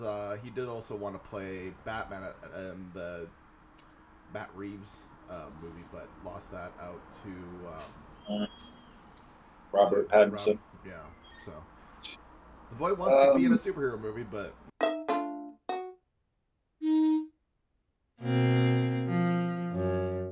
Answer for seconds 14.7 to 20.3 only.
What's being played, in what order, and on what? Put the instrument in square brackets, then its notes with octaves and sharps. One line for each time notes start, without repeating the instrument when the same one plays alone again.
[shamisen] D#4 E5
A3 D4 F4
F#4
[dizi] D#4
[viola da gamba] B2 A#3 C4
F3
F#2